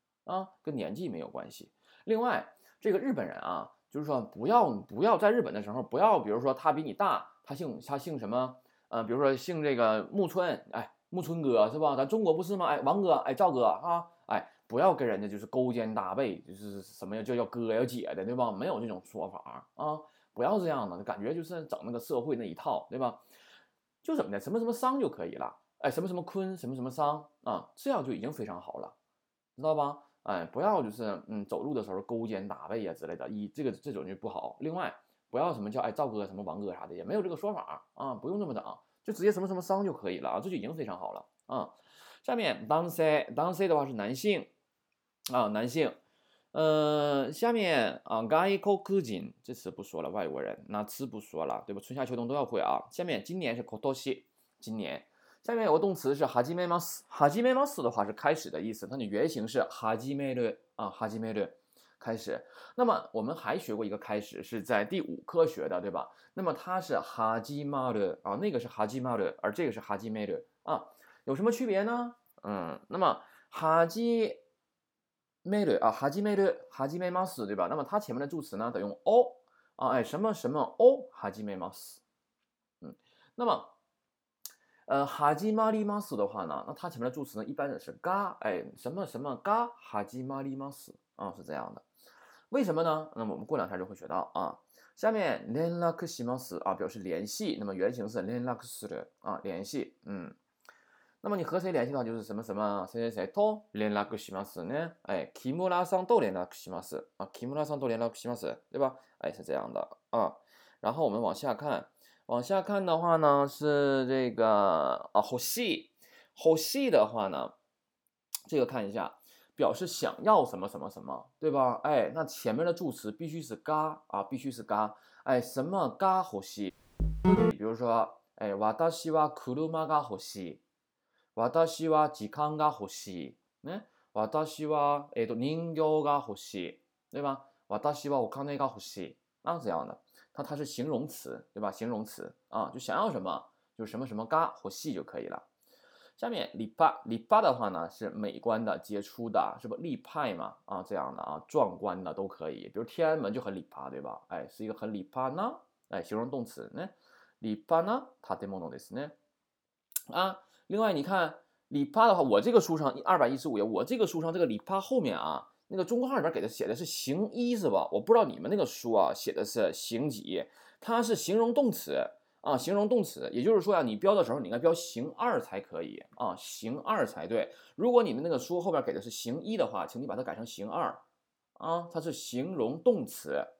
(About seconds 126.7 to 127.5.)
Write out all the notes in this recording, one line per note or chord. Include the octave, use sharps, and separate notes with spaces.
G#1
F#3 G#3
F3 A3 A#3